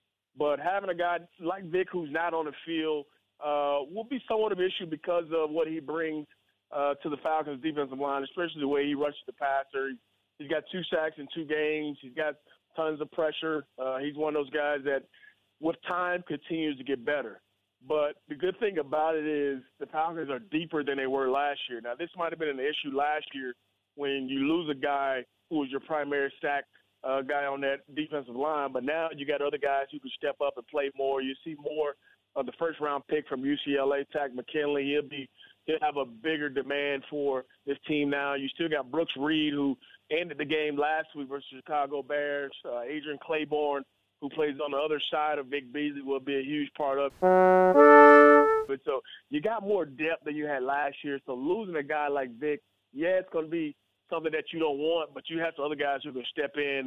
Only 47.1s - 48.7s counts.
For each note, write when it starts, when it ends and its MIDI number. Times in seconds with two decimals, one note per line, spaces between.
47.23 47.71 54
47.74 48.40 62
47.74 48.59 69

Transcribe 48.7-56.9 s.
it. So you got more depth than you had last year. So losing a guy like Vic, yeah, it's going to be something that you don't want, but you have some other guys who can step in